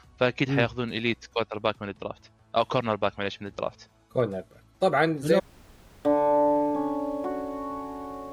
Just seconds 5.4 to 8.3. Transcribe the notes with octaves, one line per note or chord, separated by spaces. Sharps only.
D3
C#4
F#4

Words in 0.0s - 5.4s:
فأكيد. حياخذون elite cornerback من ال draft أو cornerback معليش من ال draft cornerback طبعا زي